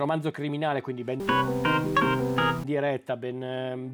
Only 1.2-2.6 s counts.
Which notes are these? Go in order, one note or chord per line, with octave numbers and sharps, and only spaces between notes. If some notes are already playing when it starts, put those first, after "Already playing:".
Already playing: G3
C3 B4 C#5
B3
D#3 A#4 C5
G3
C#5
C3 A#4 C5
B3
E3 G#4 A#4